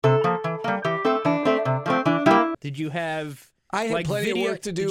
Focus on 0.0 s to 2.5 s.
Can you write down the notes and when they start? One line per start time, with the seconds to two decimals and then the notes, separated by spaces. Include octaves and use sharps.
0.04 C3 A4
0.24 F3 A#3
0.44 E3
0.64 G3 A#3
0.84 E3 G4
1.05 A3 C4 A4
1.25 E3 D4
1.45 A3 C4
1.65 C3
1.86 F3 A3 C4
2.06 E3 D4
2.26 G3 A#3 E4